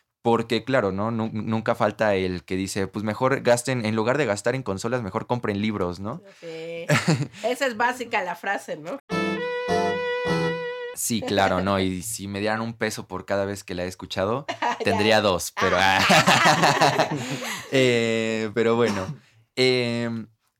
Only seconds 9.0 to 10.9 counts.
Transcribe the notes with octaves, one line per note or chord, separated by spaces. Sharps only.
G2 F3 C4 E4 A4
B4
G2 F3 C4 F4 A4
E2 C3 F3 C4 E4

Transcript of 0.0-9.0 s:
Porque, claro, ¿no? Nunca falta el que dice, pues mejor gasten, en lugar de gastar en consolas, mejor compren libros, ¿no? Sí. Esa es básica la frase, ¿no?